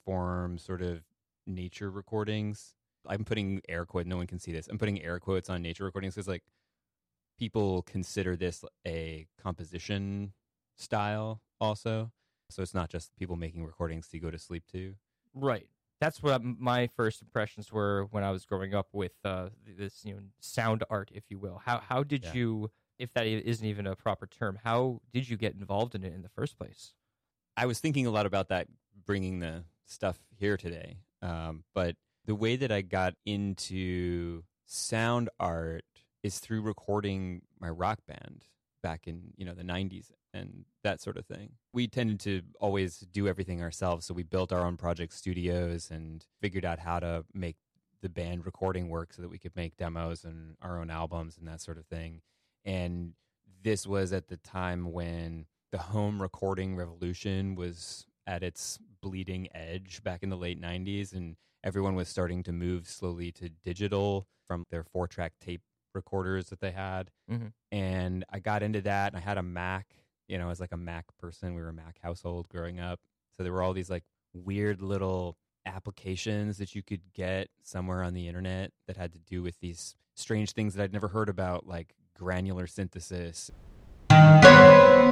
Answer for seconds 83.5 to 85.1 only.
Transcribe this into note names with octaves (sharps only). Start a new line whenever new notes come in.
D#3
B3 C4 C#5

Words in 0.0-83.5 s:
form sort of nature recordings. I'm putting air quote. No one can see this. I'm putting air quotes on nature recordings because like people consider this a composition style also. So it's not just people making recordings to go to sleep to. Right. That's what my first impressions were when I was growing up with uh, this, you know, sound art, if you will. How how did Yeah. you, if that isn't even a proper term, how did you get involved in it in the first place? I was thinking a lot about that bringing the stuff here today. Um, but the way that I got into sound art is through recording my rock band back in, you know, the 90s and that sort of thing. We tended to always do everything ourselves, so we built our own project studios and figured out how to make the band recording work so that we could make demos and our own albums and that sort of thing. And this was at the time when the home recording revolution was at its bleeding edge back in the late 90s and everyone was starting to move slowly to digital from their four track tape recorders that they had Mhm. and i got into that and i had a mac you know as like a mac person we were a mac household growing up so there were all these like weird little applications that you could get somewhere on the internet that had to do with these strange things that I'd never heard about, like granular synthesis,